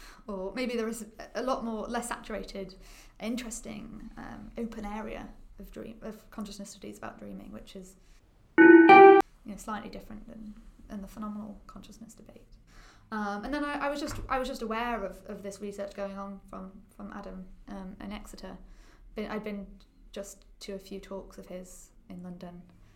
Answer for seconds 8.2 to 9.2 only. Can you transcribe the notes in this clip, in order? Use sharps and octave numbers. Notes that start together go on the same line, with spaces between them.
E4 F4
G4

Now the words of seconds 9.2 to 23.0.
you know, slightly different than, than the phenomenal consciousness debate. Um, and then I, I, was just I was just aware of, of this research going on from from Adam um, in Exeter. I'd been just to a few talks of his in London,